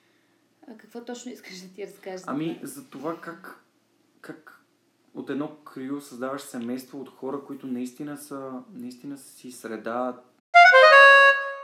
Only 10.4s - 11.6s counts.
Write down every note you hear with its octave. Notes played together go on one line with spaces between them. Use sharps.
F5
F#5
C5
D#5
C#5